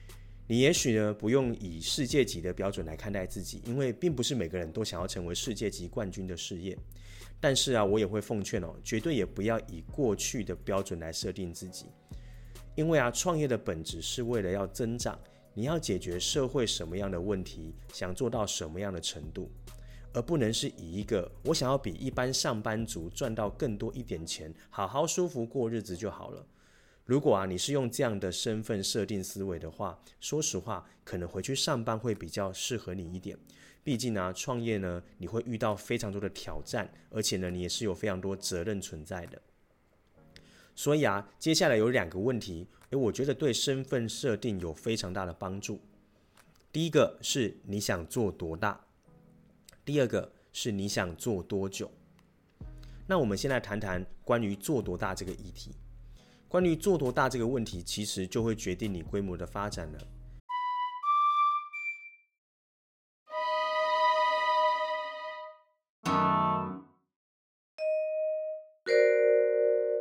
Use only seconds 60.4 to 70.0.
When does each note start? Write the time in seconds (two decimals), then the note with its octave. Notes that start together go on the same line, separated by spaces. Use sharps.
60.49 B5
61.03 D6
61.73 D7
63.31 D#5 B5
66.05 F#2 D#3 A3 B3
67.78 D#5
68.86 F#4 A#4 C5 D5